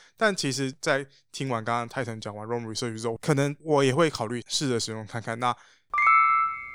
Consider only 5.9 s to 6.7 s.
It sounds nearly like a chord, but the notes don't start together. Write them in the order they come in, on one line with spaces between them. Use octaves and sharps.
D6 C7 C#7 E6